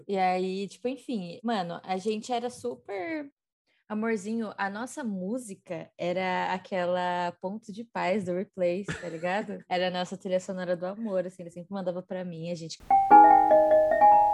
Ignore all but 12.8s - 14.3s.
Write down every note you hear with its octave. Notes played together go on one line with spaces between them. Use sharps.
G5
D#4 G#4 B4 G#5
E5
G5
D#5
D#5
E5
G#5
A#5